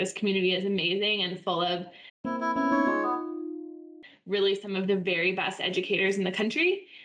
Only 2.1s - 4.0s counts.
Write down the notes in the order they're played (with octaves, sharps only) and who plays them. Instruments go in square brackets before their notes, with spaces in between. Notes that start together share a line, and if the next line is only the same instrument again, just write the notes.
[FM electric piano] A#3 C4 [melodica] E4
[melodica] E4
[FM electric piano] B3 C#4 [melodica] E4
[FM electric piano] C#4 D#4 [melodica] C#5
[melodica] G#3 [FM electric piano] D#4 F4
[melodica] B3